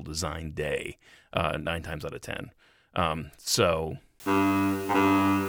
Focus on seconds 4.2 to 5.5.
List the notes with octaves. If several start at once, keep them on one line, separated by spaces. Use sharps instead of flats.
G2
G#2
G2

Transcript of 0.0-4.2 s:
design day, uh, nine times out of ten. Um, so